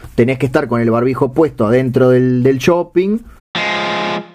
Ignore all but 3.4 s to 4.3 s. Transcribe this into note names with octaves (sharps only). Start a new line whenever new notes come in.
F3 G#3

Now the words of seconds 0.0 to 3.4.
tenés que estar con el barbijo puesto adentro del, del shopping